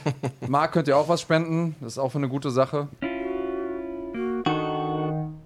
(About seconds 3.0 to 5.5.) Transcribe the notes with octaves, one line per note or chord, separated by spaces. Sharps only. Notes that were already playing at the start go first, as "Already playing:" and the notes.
C#4 E4 F4
F#4
A#3 F#4
D#3 D4 F#4 A4 F#5